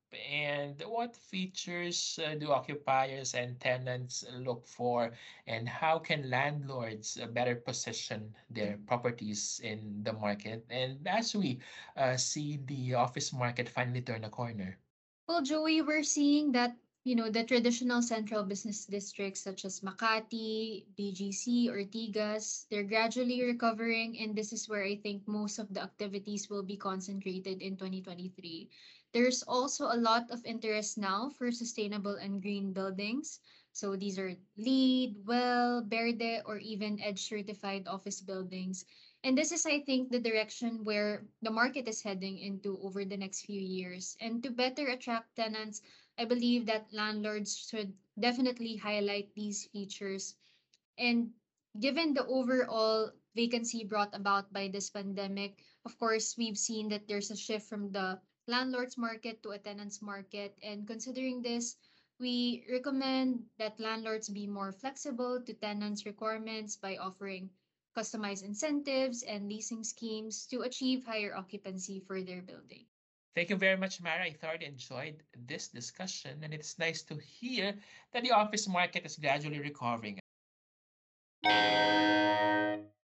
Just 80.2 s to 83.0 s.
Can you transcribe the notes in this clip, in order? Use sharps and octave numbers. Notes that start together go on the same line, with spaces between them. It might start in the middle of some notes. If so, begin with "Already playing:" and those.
G#2 D#4 D#5 F#5